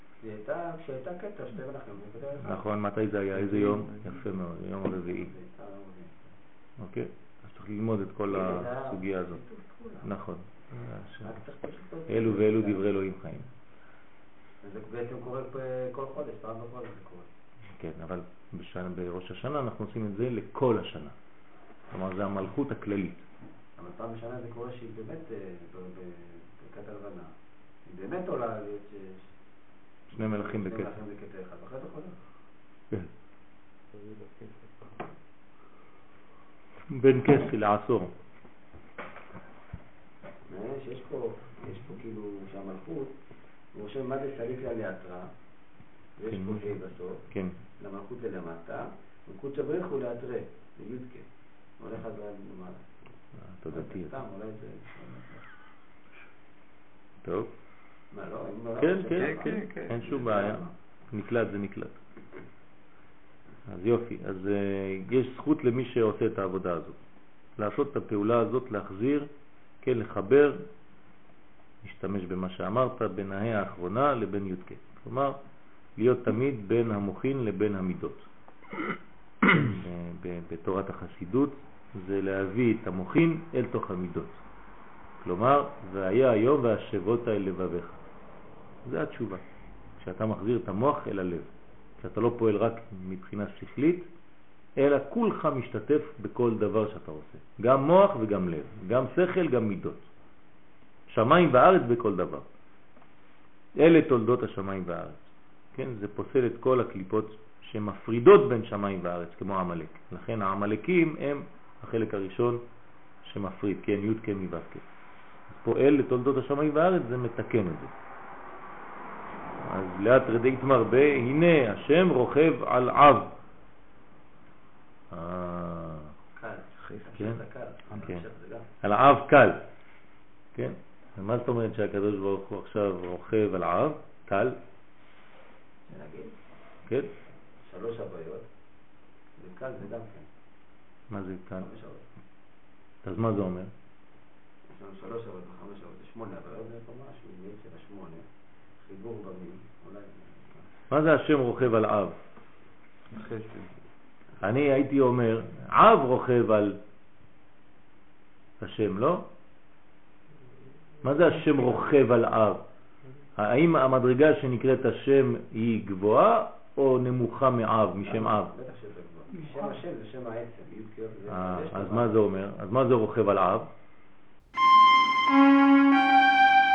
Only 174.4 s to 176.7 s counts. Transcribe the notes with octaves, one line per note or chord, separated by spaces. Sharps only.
C6
C#4
G5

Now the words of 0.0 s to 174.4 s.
היא הייתה, כשהייתה קטע, שתי מלאכים. נכון, מתי זה היה? איזה יום? יפה מאוד, יום הרביעי. מבין. אוקיי? אז צריך ללמוד את כל כן, הסוגיה הזאת. נכון. אלו ואלו דברי אלוהים חיים. זה בעצם קורה כל חודש, פעם בחודש זה קורה. כן, אבל בשנה, בראש השנה אנחנו עושים את זה לכל השנה. כלומר, זה המלכות הכללית. אבל פעם בשנה זה קורה שהיא באמת, אה, ב- ב- בקטע לבנה, היא באמת עולה להיות ש- שני מלכים שני בקטע. כן. בין כסי לעשור. שיש פה, יש פה כאילו שהמלכות, הוא רושם מה זה סליפיה לאתרא, ויש כן. פה ה' בסוף, כן. למלכות זה למטה, וקודשא בריך הוא לאתרא, זה יודקה. הולך אז למעלה. תודתי. סתם, אולי זה... טוב. לא? לא- כן, לא- כן, כן, כן. אין שום בעיה. נקלט זה נקלט. אז יופי, אז uh, יש זכות למי שעושה את העבודה הזאת. לעשות את הפעולה הזאת, להחזיר, כן, לחבר, להשתמש במה שאמרת, בין ההא האחרונה לבין י"ק. כלומר, להיות תמיד בין המוחין לבין המידות. ב- בתורת החסידות זה להביא את המוחין אל תוך המידות. כלומר, והיה היום והשבות אל לבביך. זה התשובה. כשאתה מחזיר את המוח אל הלב. כשאתה לא פועל רק מבחינה שכלית, אלא כולך משתתף בכל דבר שאתה עושה. גם מוח וגם לב, גם שכל, גם מידות. שמיים וארץ בכל דבר. אלה תולדות השמיים והארץ. כן, זה פוסל את כל הקליפות שמפרידות בין שמיים וארץ, כמו העמלק. לכן העמלקים הם החלק הראשון שמפריד, כן, י' כן מו' כן. פועל לתולדות השמיים והארץ, זה מתקן את זה. אז לאט רדי תמרבה, הנה השם רוכב על עב. קל. כן. כן. על עב קל. כן? ומה זאת אומרת שהקדוש ברוך הוא עכשיו רוכב על עב? קל? כן? שלוש הוויות, וקל זה גם כן, מה זה קל? אז מה זה אומר? יש לנו שלוש הוויות וחמש הוויות, שמונה הוויות, זה פה משהו, מי של השמונה, חיבור אולי זה... מה זה השם רוכב על? חסד. אני הייתי אומר, עב רוכב על השם, לא? מה זה השם רוכב על עב? האם המדרגה שנקראת השם היא גבוהה או נמוכה מעב, משם שזה גבוה. שם השם זה שם העצם. אה, אז מה. זה אומר? אז מה זה רוכב על עב?